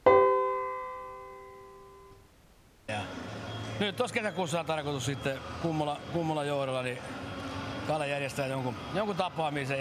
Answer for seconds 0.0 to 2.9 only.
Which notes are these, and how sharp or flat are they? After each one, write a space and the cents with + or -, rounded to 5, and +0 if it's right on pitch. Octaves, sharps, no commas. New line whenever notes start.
G4 +0 C5 -45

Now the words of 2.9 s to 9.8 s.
Ja nyt tuossa kesäkuussa on tarkoitus sitten Kummola, Kummola johdolla, niin Kalle järjestää jonkun, jonkun tapaamisen.